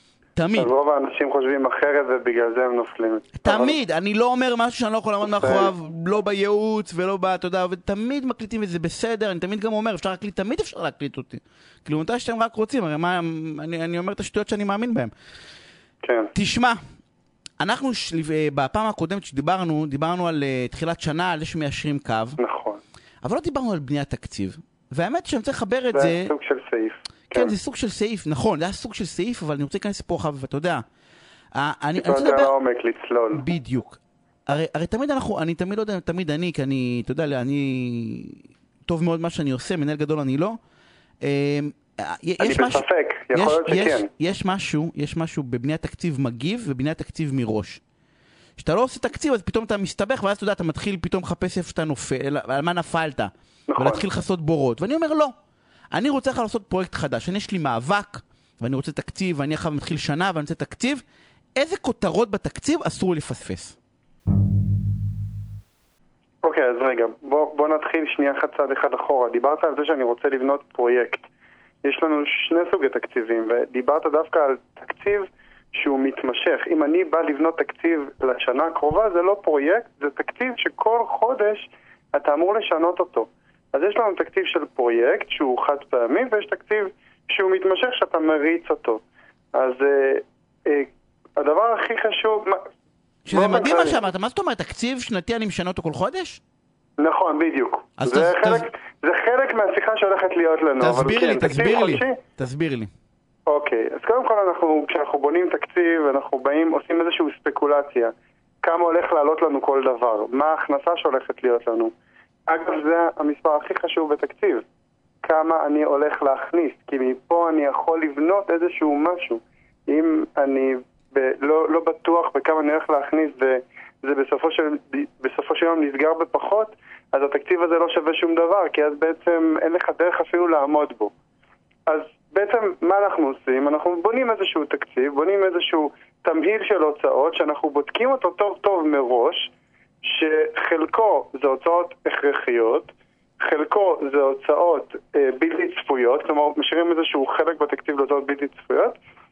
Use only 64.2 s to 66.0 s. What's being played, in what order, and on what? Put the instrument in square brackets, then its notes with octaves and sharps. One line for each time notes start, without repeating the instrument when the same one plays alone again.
[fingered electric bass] G#1 G2